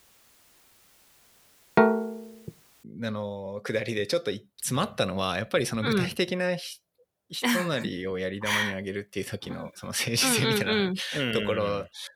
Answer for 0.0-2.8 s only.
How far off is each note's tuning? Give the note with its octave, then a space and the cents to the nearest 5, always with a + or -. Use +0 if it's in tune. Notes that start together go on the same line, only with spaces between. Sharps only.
A3 +0 F#4 +45 A#4 +10